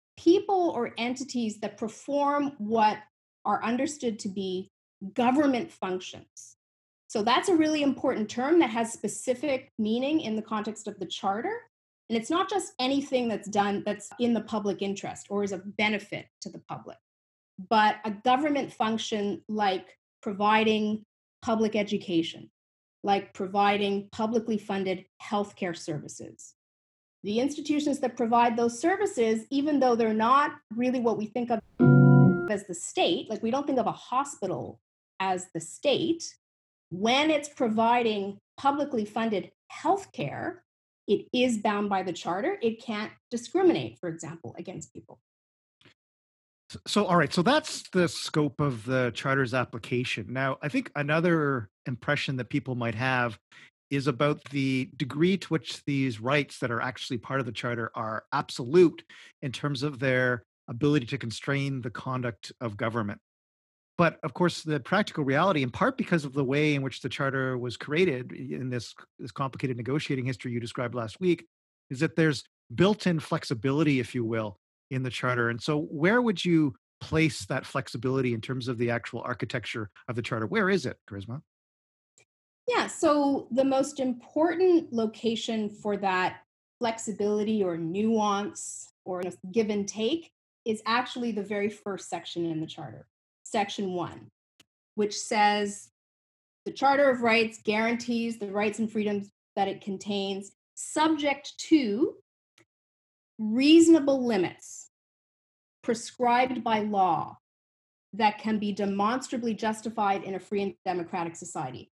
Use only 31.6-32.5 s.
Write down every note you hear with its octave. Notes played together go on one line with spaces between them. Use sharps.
C#3 F#3 B3 F4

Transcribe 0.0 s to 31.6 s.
people or entities that perform what are understood to be government functions. So that's a really important term that has specific meaning in the context of the charter. And it's not just anything that's done that's in the public interest or is of benefit to the public, but a government function like providing public education, like providing publicly funded healthcare services. The institutions that provide those services, even though they're not really what we think of